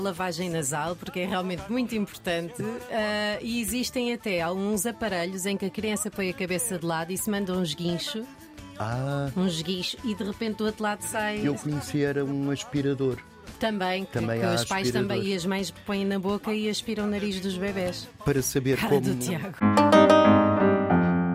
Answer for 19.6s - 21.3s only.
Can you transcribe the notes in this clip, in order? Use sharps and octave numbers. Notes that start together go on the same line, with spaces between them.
G#2
D4
G3 D4 D#4
D#4
G#2
G3 D4
F2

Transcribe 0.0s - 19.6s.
lavagem nasal, porque é realmente muito importante. Ah, e existem até alguns aparelhos em que a criança põe a cabeça de lado e se manda um esguincho, Ah, um esguincho, e de repente do outro lado sai. eu conheci era um aspirador. Também, que, Também que os pais também e as mães põem na boca e aspiram o nariz dos bebés. Para saber Cara como,